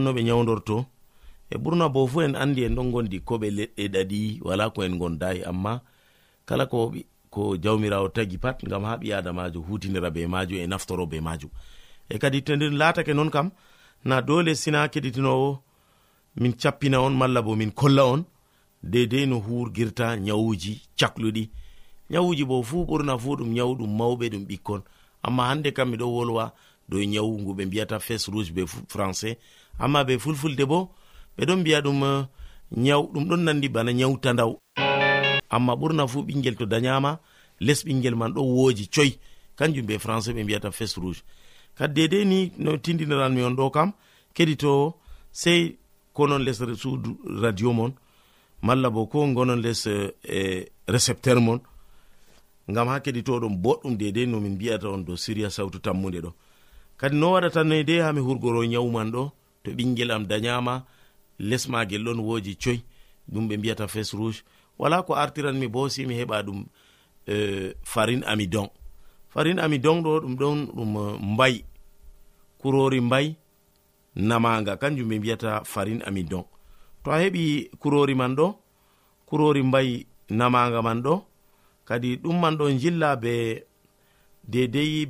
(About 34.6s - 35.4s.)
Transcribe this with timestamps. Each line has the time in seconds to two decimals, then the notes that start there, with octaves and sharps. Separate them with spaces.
34.77 C#3 G3 C#4 B4
35.01 D5
35.23 C#5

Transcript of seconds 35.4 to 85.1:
amma ɓurna fuu ɓingel to dayama les ɓingel man ɗo wooji coy. Kanjum be français ɓe mbiyata fes rouge. kadi dedei ni no tindiniranmi on ɗo kam keɗito sey konon les suudu radio mon malla bo ko gonon les e récepteur mon ngam ha keɗitoɗon boɗɗum dedei nomin mbiyata on dow siria sawtu tammude ɗo. Kadi no waɗatanoe de hami hurgoro nyawman ɗo to ɓingel am dañama lesmagel ɗon woji coy ɗum ɓe mbiyata fes rouge wala ko artiranmi bo si mi heɓa ɗum e, farin amidon. Farin amidon ɗo ɗum ɗon ɗum mbayi kurori mbay namaga kanjum ɓe mbiyata farin amidon. To a heɓi kurori man ɗo kurori mbay namaga man ɗo kadi ɗum man ɗo jilla be dedei